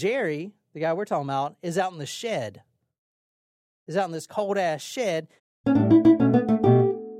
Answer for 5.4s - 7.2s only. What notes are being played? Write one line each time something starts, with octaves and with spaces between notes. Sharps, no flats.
C#4
A2 G3 D4
E4
E4
B2 A3 C#4
B3
A3
B2 A3 G4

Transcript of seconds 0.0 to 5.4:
Jerry, the guy we're talking about, is out in the shed. Is out in this cold ass shed